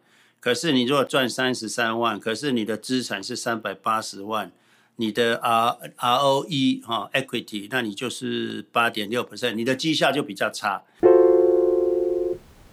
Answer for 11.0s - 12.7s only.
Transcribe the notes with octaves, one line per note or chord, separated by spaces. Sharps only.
F4 F#4 A4 C5